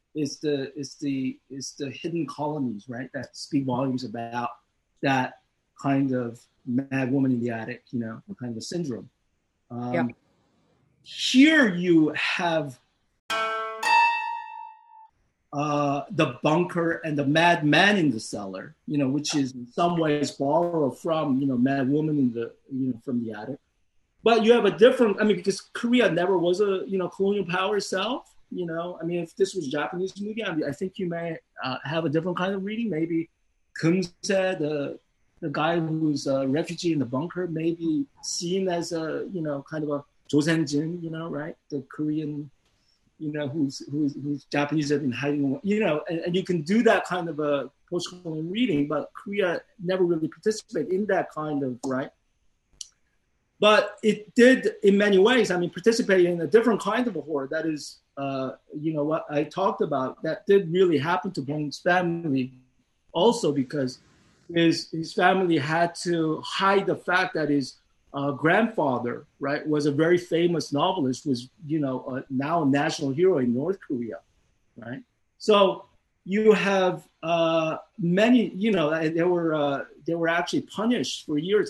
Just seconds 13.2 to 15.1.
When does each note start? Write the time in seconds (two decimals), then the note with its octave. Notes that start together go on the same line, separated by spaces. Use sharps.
13.30 A3
13.83 A5 A#5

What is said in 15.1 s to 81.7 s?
uh, the bunker and the madman in the cellar, you know, which is in some ways borrowed from, you know, mad woman in the, you know, from the attic. But you have a different, I mean, because Korea never was a, you know, colonial power itself. You know, I mean, if this was a Japanese movie, I, mean, I think you may uh, have a different kind of reading. Maybe Geun-sae, the the guy who's a refugee in the bunker, may be seen as a, you know, kind of a Joseonjin, you know, right? The Korean, you know, who's who's, who's Japanese have been hiding, you know, and, and you can do that kind of a post-colonial reading, but Korea never really participated in that kind of right but it did, in many ways, I mean, participate in a different kind of a horror. That is, uh, you know, what I talked about. That did really happen to Bong's family, also because his his family had to hide the fact that his uh, grandfather, right, was a very famous novelist, was you know uh, now a national hero in North Korea, right. So you have uh, many, you know, they were uh, they were actually punished for years.